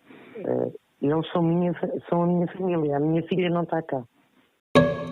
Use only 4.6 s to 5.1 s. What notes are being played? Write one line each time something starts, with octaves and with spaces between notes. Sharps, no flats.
E2 C#5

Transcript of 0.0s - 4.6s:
Uh, eles são, minha, são a minha família. A minha filha não está cá.